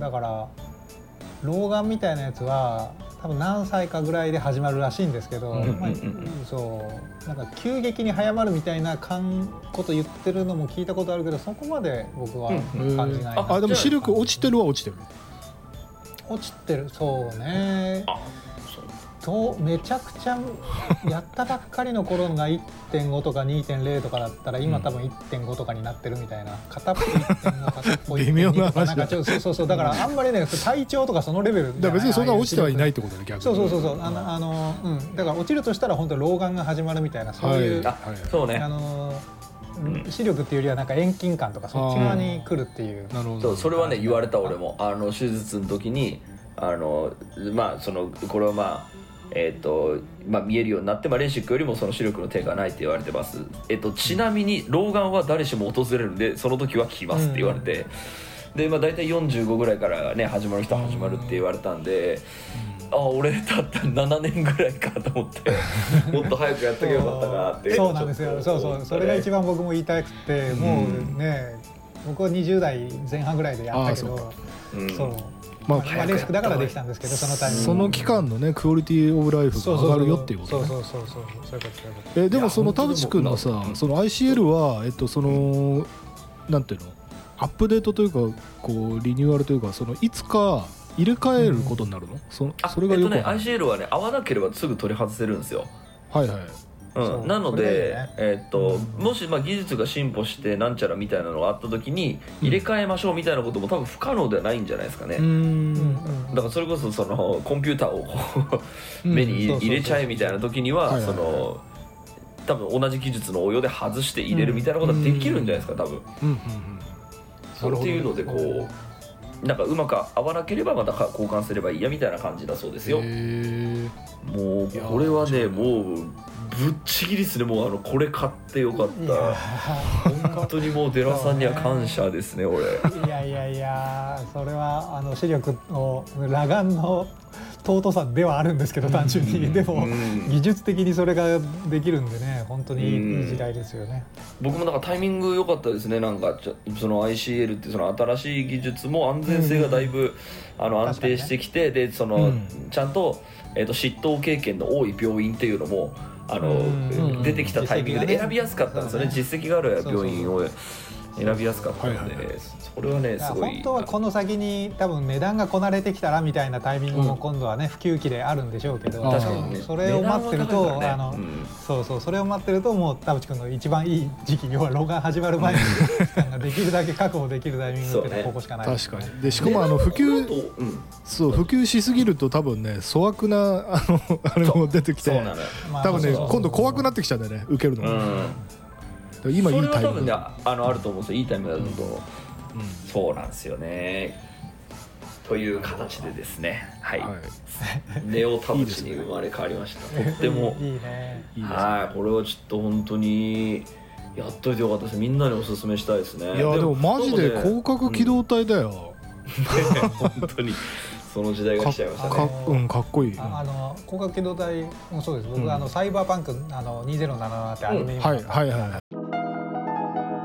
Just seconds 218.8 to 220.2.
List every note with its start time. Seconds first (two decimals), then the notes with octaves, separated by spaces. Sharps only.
218.91 E3 G#3 B3 D#4
219.13 F5
219.34 F5
219.55 F#5
219.67 A5
219.76 G#5
219.96 F#5